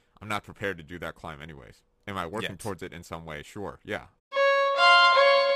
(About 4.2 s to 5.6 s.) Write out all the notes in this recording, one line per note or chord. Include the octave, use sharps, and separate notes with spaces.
C#5
F5 C6
C#5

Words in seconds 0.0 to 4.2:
I'm not prepared to do that climb anyways. Am I working towards it in some way? Sure. Yeah.